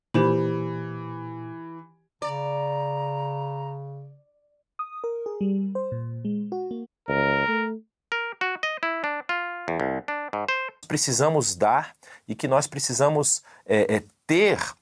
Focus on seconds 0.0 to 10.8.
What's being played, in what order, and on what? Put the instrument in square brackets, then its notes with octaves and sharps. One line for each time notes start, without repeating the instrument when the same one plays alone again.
[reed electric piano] A#2 [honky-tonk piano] E3 [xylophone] G4 C5 B5
[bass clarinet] C#3 [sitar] D5 [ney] A#5
[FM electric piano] D#6
A#4
G#4
G3
C5
A#2
G#3
F#4
A#3
[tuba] C#2 [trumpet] A#4
[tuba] A3
[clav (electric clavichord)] A#4
F#4
D#5
E4
D4
F4
E2
C2
D4
G#2
C5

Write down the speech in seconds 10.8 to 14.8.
precisamos dar e que nós precisamos é, é, ter